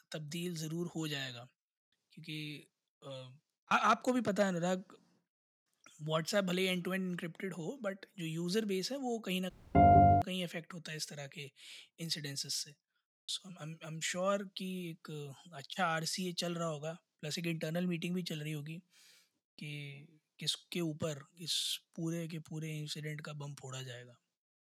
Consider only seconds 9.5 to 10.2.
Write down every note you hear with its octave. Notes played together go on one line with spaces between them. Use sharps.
G1 F5
G1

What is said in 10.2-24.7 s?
कहीं इफ़ेक्ट होता है इस तरह के इंसिडेंसेस से। सो आई एम श्योर कि एक अच्छा आरसीए चल रहा होगा प्लस एक इंटरनल मीटिंग भी चल रही होगी कि किसके ऊपर इस पूरे के पूरे इंसिडेंट का बम फोड़ा जाएगा।